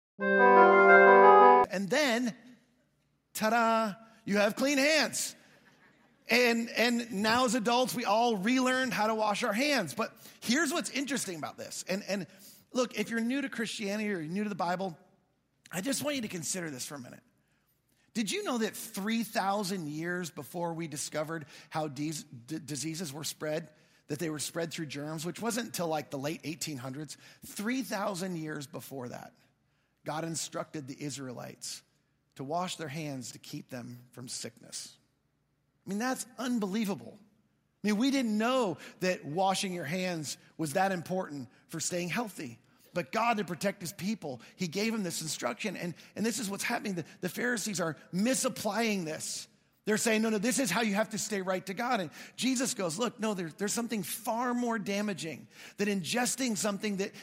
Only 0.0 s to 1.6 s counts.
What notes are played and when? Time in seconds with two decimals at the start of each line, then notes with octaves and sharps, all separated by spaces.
0.21 G3 C5
0.38 B3
0.55 F4
0.72 F5
0.88 C5
1.06 B3
1.22 G#4
1.40 B3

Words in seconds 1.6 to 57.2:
And then, ta-da, you have clean hands. And, and now as adults, we all relearned how to wash our hands. But here's what's interesting about this. And, and look, if you're new to Christianity or you're new to the Bible, I just want you to consider this for a minute. Did you know that 3,000 years before we discovered how these d- diseases were spread, that they were spread through germs, which wasn't until like the late 1800s, 3,000 years before that, God instructed the Israelites to wash their hands to keep them from sickness. I mean, that's unbelievable. I mean, we didn't know that washing your hands was that important for staying healthy. But God, to protect his people, he gave him this instruction. And, and this is what's happening. The, the Pharisees are misapplying this. They're saying, no, no, this is how you have to stay right to God. And Jesus goes, look, no, there, there's something far more damaging than ingesting something that